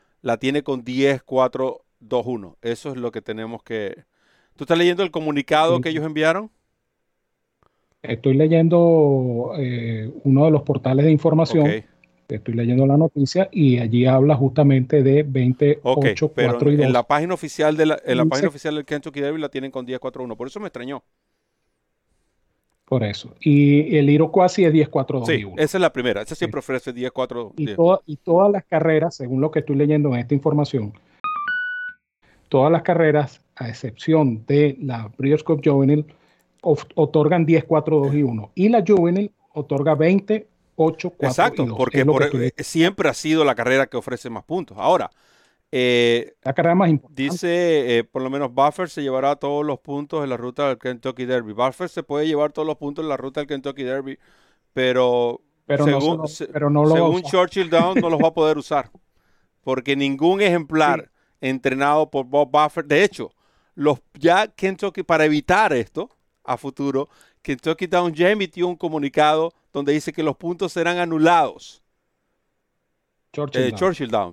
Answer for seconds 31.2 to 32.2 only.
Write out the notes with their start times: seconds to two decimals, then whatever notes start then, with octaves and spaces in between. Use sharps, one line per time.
31.24 D#6
31.36 D6
31.48 F#6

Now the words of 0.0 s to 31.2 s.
la tiene con 10, 4, 2, 1. Eso es lo que tenemos que... ¿Tú estás leyendo el comunicado que ellos enviaron? Estoy leyendo eh, uno de los portales de información. Estoy leyendo la noticia y allí habla justamente de 28, 4 y 2. En la página oficial, de la, en la página oficial del Kentucky Derby la tienen con 10, 4, 1. Por eso me extrañó. Por eso. Y el Iroquois es 10, 4, 2 sí, 1. Esa es la primera. Esa siempre ofrece 10, 4, 10. Y, y todas las carreras, según lo que estoy leyendo en esta información,